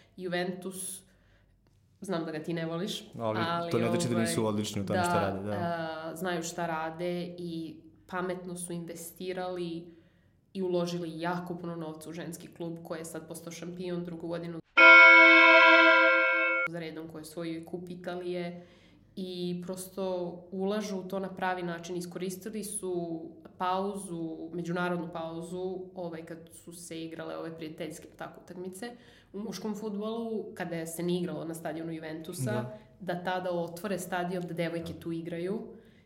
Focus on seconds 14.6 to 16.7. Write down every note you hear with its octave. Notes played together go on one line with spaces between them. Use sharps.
E4 C5 C6 F6 C#7 D#7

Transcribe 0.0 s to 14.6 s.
Juventus znam da ga ti ne voliš. Ali, ali to ne znači da nisu ovaj, odlični u tome da, šta rade. Da, a, znaju šta rade i pametno su investirali i uložili jako puno novca u ženski klub koji je sad postao šampion drugu godinu